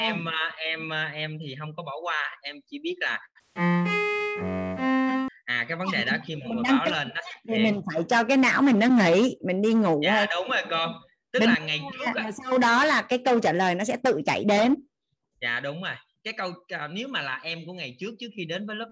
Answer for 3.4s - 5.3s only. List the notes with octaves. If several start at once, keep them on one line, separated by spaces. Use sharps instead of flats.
F3
G#4
F#2
C4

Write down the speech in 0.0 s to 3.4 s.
em à, em à, em thì không có bỏ qua em chỉ biết là